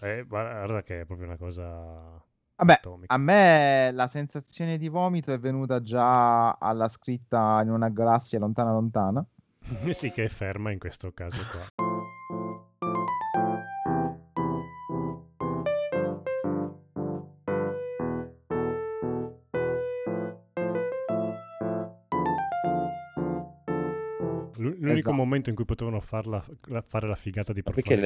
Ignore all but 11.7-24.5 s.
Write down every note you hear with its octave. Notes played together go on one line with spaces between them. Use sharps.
A2 F3 C6
A2 F3
A2 F3 D6
C6
B5
A5
A2 F3 G5
E2 C3 E3
E2 C3 E3 B5
E2 C3 E3
E2 C3 E3 C6
D5
G2 D3 F3 C5
C5
G2 D3 F3
G2 D3 F3
G2 D3 F3 B4
E2 B2
E2 B2 A4
E2 B2
E2 B2 B4
A2 F3
A2 F3 C5
B4
C5
A2 F3 E5
A2 F3
E2 D3 F3 B5
A5
G5
F5
E2 D3 F3 F5
E2 D3 F3
E2 D3 F3 A4
F2 C3 E3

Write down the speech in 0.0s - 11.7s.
Eh, guarda che è proprio una cosa Vabbè, atomica. a me la sensazione di vomito è venuta già alla scritta in una galassia lontana lontana. sì, che è ferma in questo caso qua.